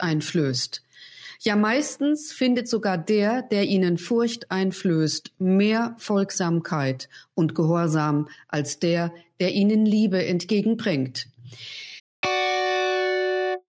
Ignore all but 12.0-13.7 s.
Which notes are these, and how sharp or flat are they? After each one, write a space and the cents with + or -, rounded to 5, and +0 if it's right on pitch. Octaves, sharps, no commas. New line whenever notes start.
F#4 +0 D5 +0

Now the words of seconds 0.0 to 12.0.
einflößt. Ja, meistens findet sogar der, der ihnen Furcht einflößt, mehr Folgsamkeit und Gehorsam als der, der ihnen Liebe entgegenbringt.